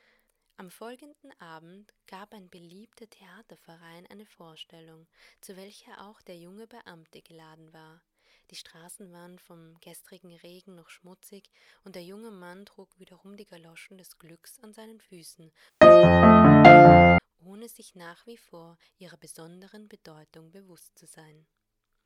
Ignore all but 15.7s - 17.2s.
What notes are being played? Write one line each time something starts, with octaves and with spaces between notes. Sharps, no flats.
F3 D#5
F2
A3
D3
F3 F5
F2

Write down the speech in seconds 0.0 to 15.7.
Am folgenden Abend gab ein beliebter Theaterverein eine Vorstellung, zu welcher auch der junge Beamte geladen war. Die Straßen waren vom gestrigen Regen noch schmutzig, und der junge Mann trug wiederum die Galoschen des Glücks an seinen Füßen,